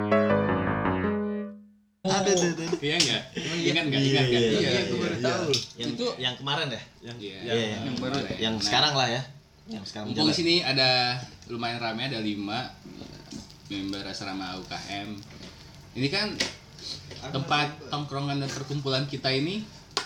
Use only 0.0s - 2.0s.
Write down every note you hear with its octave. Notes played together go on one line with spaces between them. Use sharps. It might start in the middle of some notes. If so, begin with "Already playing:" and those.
Already playing: G#2
G#3 C#5 E5
G#1 B4 D5
F#2
G#1
F#2
G#3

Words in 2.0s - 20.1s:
Ada ada ada. Iya nggak? Ingat nggak? Ingat nggak? Iya, Iya, baru tahu. Yang Itu- yang kemarin ya? Yang Iya, iya, iya. yang baru ya? Yang Nah, sekarang lah ya. Yang sekarang Mumpung di sini ada lumayan ramai ada lima member asrama UKM. Ini kan tempat tongkrongan dan perkumpulan kita ini